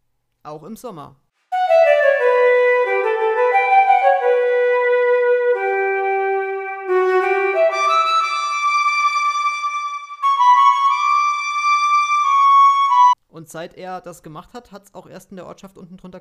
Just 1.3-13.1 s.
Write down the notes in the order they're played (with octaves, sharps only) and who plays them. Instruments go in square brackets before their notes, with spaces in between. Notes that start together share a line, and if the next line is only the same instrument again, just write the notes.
[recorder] F#5
E5
D5
C#5
B4
G4
A4
A4
B4
G5
G5
F#5
C#5
B4
G4
F#4
G4
E5
D6
E6
E6
D6
C#6
B5
C#6
C#6
D6
C#6
B5